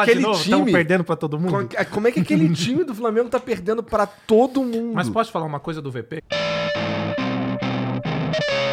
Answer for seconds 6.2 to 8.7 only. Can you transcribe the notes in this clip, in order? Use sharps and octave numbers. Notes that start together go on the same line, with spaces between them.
G#2 E3 A3 D5
G#2 E3 A3
B2 G3 C4
B2 G3 C4
E2 C3 D#3 G#3
D#5
D5
C3 G#3 C#5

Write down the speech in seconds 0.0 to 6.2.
aquele de novo? time- perdendo pra todo mundo. Como- Como é que aquele time do Flamengo tá perdendo pra todo mundo? Mas posso falar uma coisa do VP